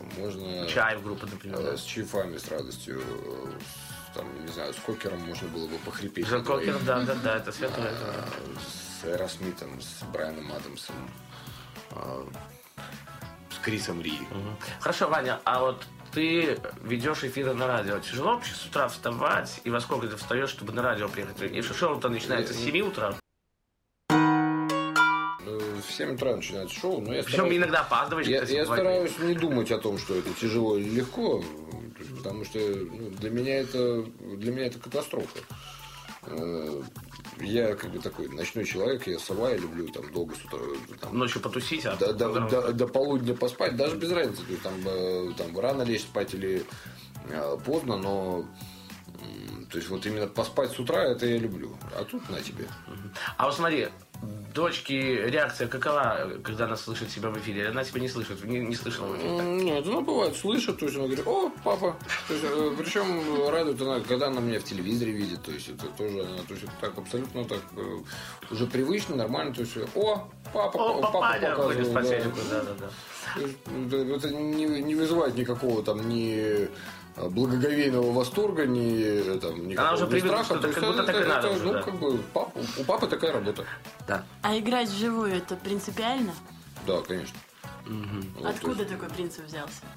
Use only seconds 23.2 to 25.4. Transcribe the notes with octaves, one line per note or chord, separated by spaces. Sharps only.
D#3 B4 F#5
C#5
B5 D6 F6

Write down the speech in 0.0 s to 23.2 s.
Можно Чаев группа, например. э, да. с чифами, с радостью. э, с, Там, не знаю, с Кокером можно было бы похрипеть. За. Кокер, да, да, да, это святое. А, с Эросмитом, с Брайаном Адамсом, а, Крисом Ри. Хорошо, Ваня, а вот ты ведешь эфиры на радио. Тяжело вообще с утра вставать? И во сколько ты встаешь, чтобы на радио приехать? И шоу-то начинается с 7 утра?